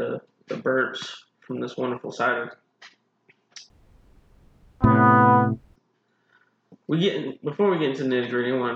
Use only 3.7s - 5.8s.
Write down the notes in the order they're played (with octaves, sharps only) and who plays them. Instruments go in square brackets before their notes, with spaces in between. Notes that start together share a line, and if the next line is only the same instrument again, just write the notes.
[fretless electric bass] A2 C3 [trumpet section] B3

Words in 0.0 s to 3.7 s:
the the burps from this wonderful cider.